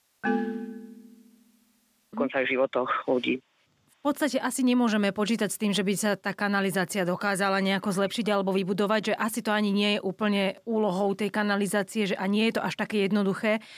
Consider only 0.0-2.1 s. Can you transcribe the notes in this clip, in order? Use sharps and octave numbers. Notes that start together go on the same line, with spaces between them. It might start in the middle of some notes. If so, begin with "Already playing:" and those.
G#3 A#3 B3 F4 A4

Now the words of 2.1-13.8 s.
dokonca aj životoch ľudí. V podstate asi nemôžeme počítať s tým, že by sa tá kanalizácia dokázala nejako zlepšiť alebo vybudovať, že asi to ani nie je úplne úlohou tej kanalizácie, že a nie je to až také jednoduché,